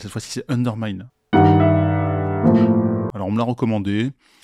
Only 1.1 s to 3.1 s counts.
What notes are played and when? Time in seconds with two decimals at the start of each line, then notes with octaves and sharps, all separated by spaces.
1.33 G2 D#3 G3 F#5
1.60 E5
2.43 A2 F3 A#3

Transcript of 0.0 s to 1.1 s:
Cette fois-ci, c'est Undermine.